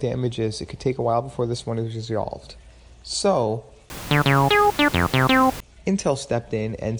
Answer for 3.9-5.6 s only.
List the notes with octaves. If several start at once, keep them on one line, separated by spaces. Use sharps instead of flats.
D3
C#3
G#4
D4
F2
C3
C4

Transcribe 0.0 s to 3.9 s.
damages. It could take a while before this one is resolved. So,